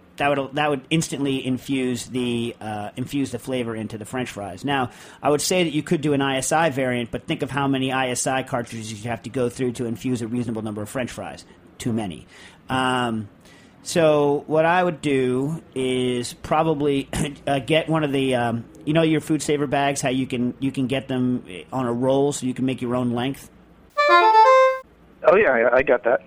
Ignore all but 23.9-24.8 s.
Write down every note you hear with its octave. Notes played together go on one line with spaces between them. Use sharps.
D5
F4
A4
A4
C5